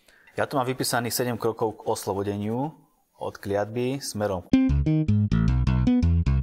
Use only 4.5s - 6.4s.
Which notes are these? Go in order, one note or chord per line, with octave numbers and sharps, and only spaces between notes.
C4
C#2
D#3
G#2
A1
B1
B1
B3
E2
C2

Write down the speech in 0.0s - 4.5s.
Ja tu mám vypísaných 7 krokov k oslobodeniu od kliatby smerom k